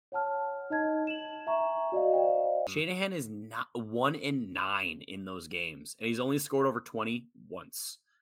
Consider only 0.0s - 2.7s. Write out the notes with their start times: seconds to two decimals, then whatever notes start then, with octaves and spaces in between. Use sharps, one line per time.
0.12 C#5 F#5 A5 F6
0.70 D#4 D#5 A5 G#6
1.07 E7 F#7
1.47 E5 G#5 A#5 C#6
1.92 F#4 D5 D#5 F5
2.13 C5 D5 D#5 F5 G5